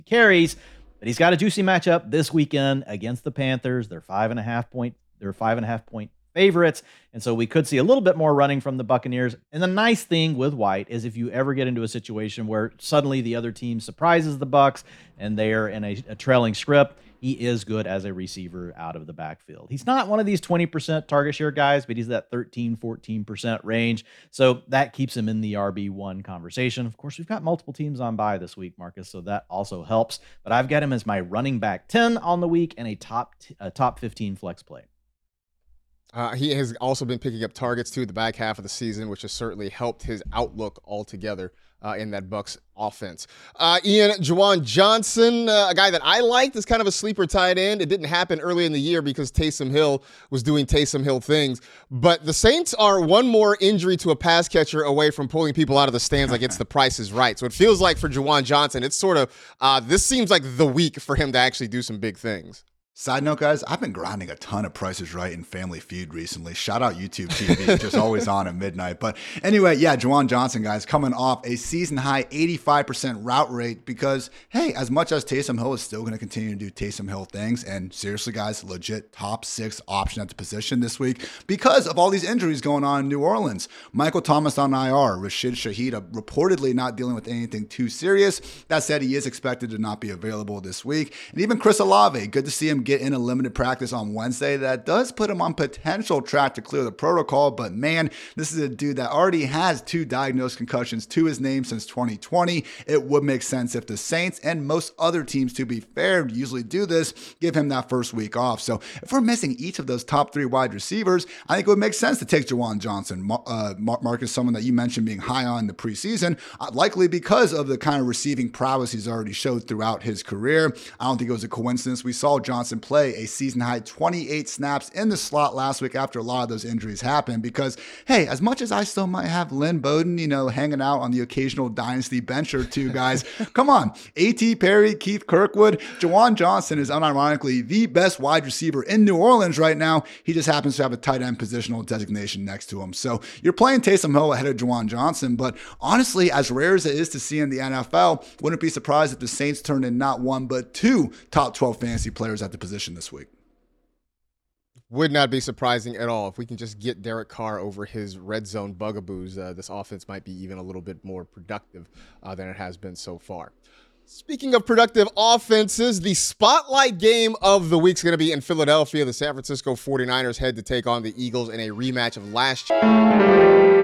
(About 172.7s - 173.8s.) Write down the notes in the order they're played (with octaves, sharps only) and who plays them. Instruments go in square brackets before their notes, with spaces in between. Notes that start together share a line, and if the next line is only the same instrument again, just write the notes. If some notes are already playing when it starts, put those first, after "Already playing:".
Already playing: [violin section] E4 G#4 C#5 F5
[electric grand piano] A3
[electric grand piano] G#3 [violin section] A#3 D#4 G4 B4
[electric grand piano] G3
F3
G3